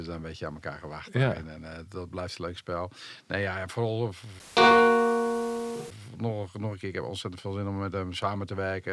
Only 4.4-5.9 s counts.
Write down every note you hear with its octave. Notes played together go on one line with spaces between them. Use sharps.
A#3 F#4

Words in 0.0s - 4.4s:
Dan een beetje aan elkaar gewaagd. Ja. En, en, eh, dat blijft een leuk spel. Nee, ja, vooral